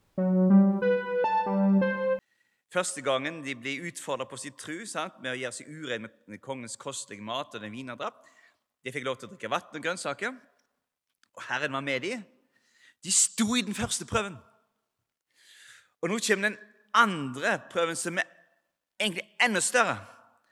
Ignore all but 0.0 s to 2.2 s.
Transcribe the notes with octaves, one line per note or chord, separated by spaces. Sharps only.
F#3
G3
B4
A5
G3
C5